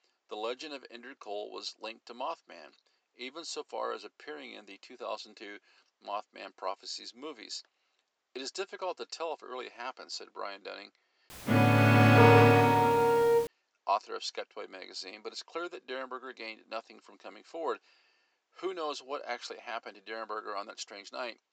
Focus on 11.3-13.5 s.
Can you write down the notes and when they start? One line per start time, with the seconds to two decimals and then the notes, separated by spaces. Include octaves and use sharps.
11.48 A2 D3 B3 C#4 F#4
12.18 A#4